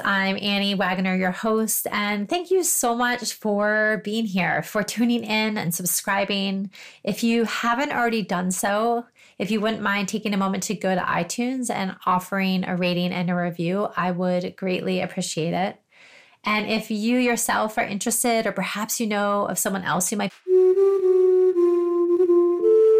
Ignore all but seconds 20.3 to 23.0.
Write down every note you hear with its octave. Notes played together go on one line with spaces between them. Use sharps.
F#4
G4
F#4
F4
F4
F#4
F4
A4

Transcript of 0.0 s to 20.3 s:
I'm Annie Wagner, your host, and thank you so much for being here, for tuning in and subscribing. If you haven't already done so, if you wouldn't mind taking a moment to go to iTunes and offering a rating and a review, I would greatly appreciate it. And if you yourself are interested, or perhaps you know of someone else who might